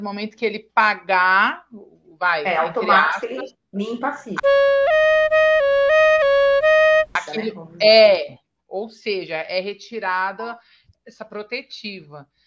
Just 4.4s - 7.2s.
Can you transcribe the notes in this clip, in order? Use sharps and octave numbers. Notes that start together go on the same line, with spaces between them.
C#5
F5
D#5
D#5
C#5
D#5
D#5
C#5
D#5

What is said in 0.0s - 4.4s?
do momento que ele pagar, vai. É automático, ele limpa a ficha.